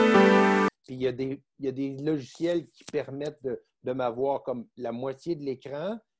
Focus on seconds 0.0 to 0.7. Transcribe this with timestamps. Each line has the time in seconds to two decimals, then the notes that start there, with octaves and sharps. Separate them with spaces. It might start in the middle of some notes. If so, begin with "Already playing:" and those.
Already playing: A3 B3 D4 A4 B4
0.14 G3 G4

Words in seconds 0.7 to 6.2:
Puis il y, a des, il y a des logiciels qui permettent de, de m'avoir comme la moitié de l'écran,